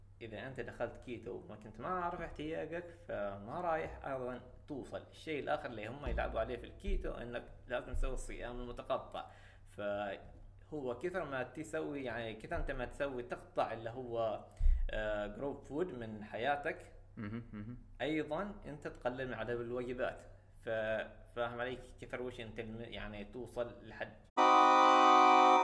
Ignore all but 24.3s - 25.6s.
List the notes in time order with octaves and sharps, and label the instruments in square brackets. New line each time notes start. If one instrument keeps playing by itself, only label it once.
[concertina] C4 D#4 F#4 B5 D6 D#6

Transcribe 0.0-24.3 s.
إذا أنت دخلت كيتو وما كنت ما عارف احتياجك فما رايح أيضا توصل الشيء الآخر اللي هم يلعبوا عليه في الكيتو إنك لازم تسوي الصيام المتقطع فهو كثر ما تسوي يعني كثر أنت ما تسوي تقطع اللي هو group food من حياتك. أيضا أنت تقلل من عدد الوجبات ففاهم عليك؟ كثر انت يعني توصل لحد